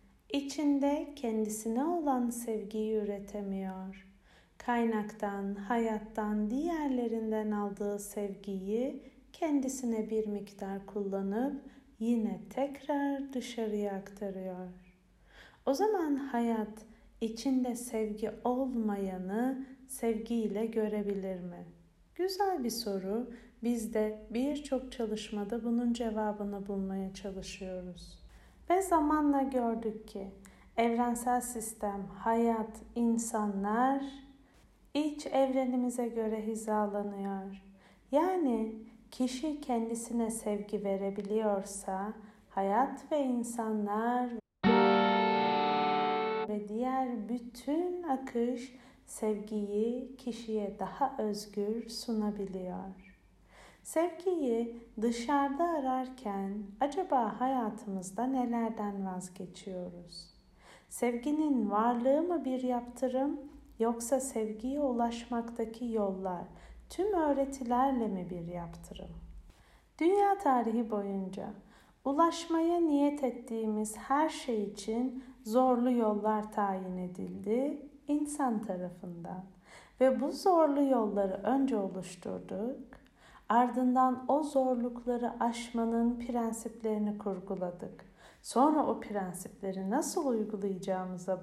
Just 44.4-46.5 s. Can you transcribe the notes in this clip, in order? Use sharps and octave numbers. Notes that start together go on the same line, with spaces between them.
G3 A#3 F#4 A4 A#4